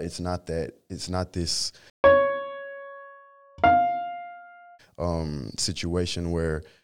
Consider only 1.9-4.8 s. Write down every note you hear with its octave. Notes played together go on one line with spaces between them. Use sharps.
C#5
F5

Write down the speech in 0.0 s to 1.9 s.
It's not that it's not this